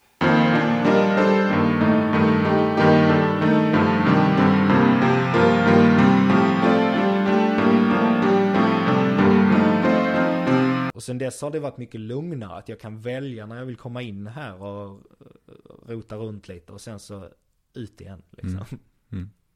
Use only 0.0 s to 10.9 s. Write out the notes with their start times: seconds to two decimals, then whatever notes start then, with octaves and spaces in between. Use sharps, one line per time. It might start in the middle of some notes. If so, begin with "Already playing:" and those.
0.21 F2 D#3 A#3 F4 C5
0.53 A#2 F3 A#3 D4
0.85 G3 D4 F4 A#4 D#5
1.17 G3 D4 A4 C5
1.49 G2 D#3 A#3
1.81 A2 A3 D#4
2.13 G2 D#3 A3
2.45 A3 D#4 G4
2.77 G2 D#3 A#3 D#4 G4
3.09 G3 D4 A4
3.41 D#3 A3 D#4
3.73 G2 D3 F3 A3
4.05 C3 D#3 G3 D4 G4
4.37 G2 D3 G3 C4
4.69 F2 C3 F3 A#3
5.02 C3 F3 C4
5.34 G2 F3 A#3 F4 A#4
5.66 G2 D#3 G3 A#3 F4
5.98 C3 G3 C4
6.29 A2 F3 C4 G4
6.62 A3 C4 F4 A4 D5
6.94 G3 D4 F4
7.26 A3 D4 G4
7.58 A2 G3 A#3
7.90 A2 F3 A#3 D4
8.22 G3 D4 G4
8.54 A2 F3 A3 C4
8.86 C3 G3 D4 A4
9.18 G2 D3 G3 A#3
9.50 F3 A3 D#4
9.82 A3 C4 F4 C5 D#5
10.14 F3 C4 D#4
10.46 C3 F3 C4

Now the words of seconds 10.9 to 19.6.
Och sen dess har det varit mycket lugnare. Att jag kan välja när jag vill komma in här och rota runt lite. Och sen så ut igen liksom.